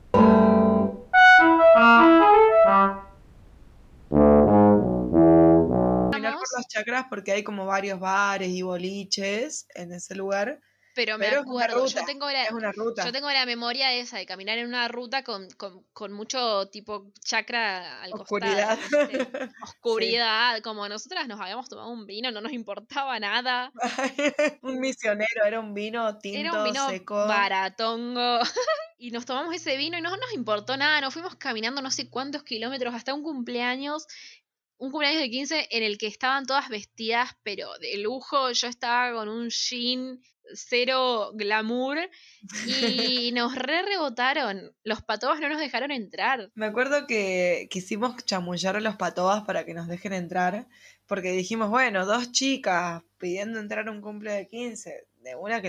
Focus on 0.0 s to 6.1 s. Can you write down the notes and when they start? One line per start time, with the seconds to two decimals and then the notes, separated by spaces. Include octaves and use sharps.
0.14 F#2 G3 A3 B4
1.14 F#5
1.40 E4
1.58 E5
1.75 A#3
1.98 E4
2.20 G#4
2.32 A4
2.50 E5
2.66 G3
4.11 D2
4.43 G#2
4.76 B1
5.12 E2
5.67 B1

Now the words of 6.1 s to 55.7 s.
caminar por las chacras porque hay como varios bares y boliches en ese lugar. Pero me acuerdo, yo tengo la, yo tengo la memoria esa de caminar en una ruta con, con, mucho tipo chakra al Oscuridad. costado. Oscuridad, como nosotras nos habíamos tomado un vino, no nos importaba nada. un misionero, era un vino tinto, era un vino seco. baratongo. y nos tomamos ese vino y no nos importó nada, nos fuimos caminando no sé cuántos kilómetros hasta un cumpleaños un cumpleaños de 15 en el que estaban todas vestidas, pero de lujo. Yo estaba con un jean cero glamour y nos re rebotaron. Los patobas no nos dejaron entrar. Me acuerdo que quisimos chamullar a los patobas para que nos dejen entrar, porque dijimos, bueno, dos chicas pidiendo entrar a un cumple de 15, de una que